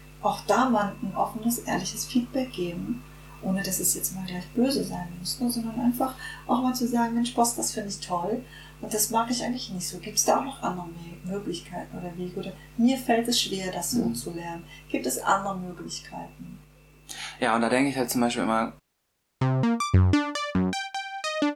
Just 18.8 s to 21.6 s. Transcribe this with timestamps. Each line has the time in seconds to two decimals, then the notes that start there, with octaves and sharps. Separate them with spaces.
19.41 C3
19.63 A#3
19.80 D6
19.94 F#2
20.13 D4
20.35 D5
20.55 F#2
20.73 G5
20.94 G5
21.24 D#5
21.42 D4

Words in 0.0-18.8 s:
auch da mal ein offenes, ehrliches Feedback geben, ohne dass es jetzt mal gleich böse sein muss, ne, sondern einfach auch mal zu sagen, Mensch, Boss, das finde ich toll und das mag ich eigentlich nicht so. Gibt es da auch noch andere Möglichkeiten oder Wege? Oder mir fällt es schwer, das so Mhm. zu lernen. Gibt es andere Möglichkeiten? Ja, und da denke ich halt zum Beispiel immer,